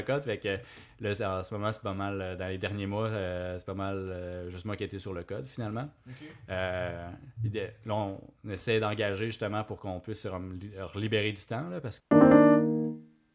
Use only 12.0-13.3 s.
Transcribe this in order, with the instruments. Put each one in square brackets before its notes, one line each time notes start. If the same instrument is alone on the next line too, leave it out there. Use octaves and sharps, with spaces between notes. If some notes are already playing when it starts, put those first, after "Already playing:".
[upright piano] D#3 A#3 D#4 [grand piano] D4
[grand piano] C4
D4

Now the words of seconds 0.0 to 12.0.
code. Fait que là, en ce moment, c'est pas mal, dans les derniers mois, c'est pas mal juste moi qui ai été sur le code finalement. Là, on essaie d'engager justement pour qu'on puisse rem- li- libérer du temps, là, parce